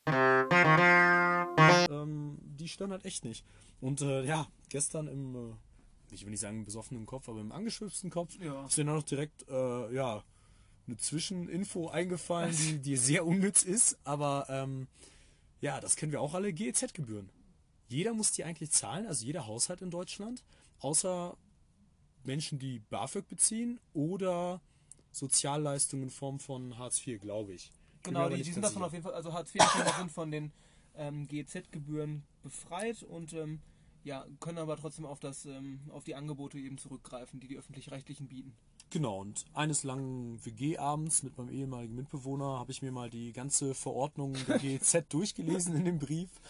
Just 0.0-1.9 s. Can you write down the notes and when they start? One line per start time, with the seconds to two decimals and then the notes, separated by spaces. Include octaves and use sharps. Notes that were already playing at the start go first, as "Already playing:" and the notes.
0.07 D#3
0.12 C3
0.51 F3
0.64 D#3
0.77 F3
1.58 D#3
1.68 F3